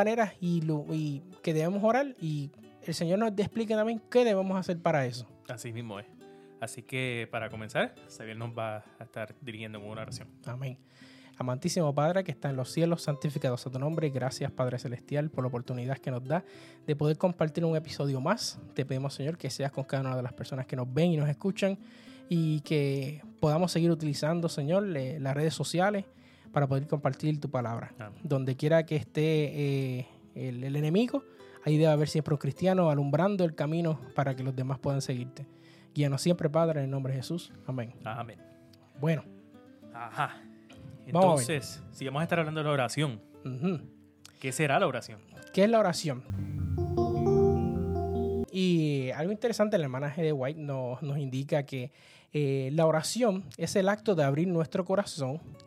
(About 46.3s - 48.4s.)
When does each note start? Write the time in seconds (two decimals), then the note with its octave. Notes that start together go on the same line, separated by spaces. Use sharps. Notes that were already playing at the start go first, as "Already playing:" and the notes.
Already playing: G2
46.39 D3
46.58 F2
46.78 F4
46.97 A#3 F4
47.16 D3
47.26 G4
47.36 F2
47.56 F3
47.75 F2
47.95 F4
48.15 A#3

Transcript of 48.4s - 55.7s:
Y algo interesante, el hermanaje de White nos, nos indica que eh, la oración es el acto de abrir nuestro corazón